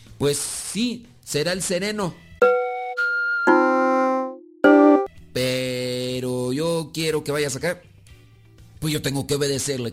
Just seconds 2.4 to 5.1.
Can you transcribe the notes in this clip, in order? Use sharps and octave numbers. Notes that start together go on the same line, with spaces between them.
B4 F#5
F6
C4 D#4 F4
D4 E4 G4 C5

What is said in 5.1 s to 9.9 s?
pero yo quiero que vaya a sacar, pues yo tengo que obedecerle.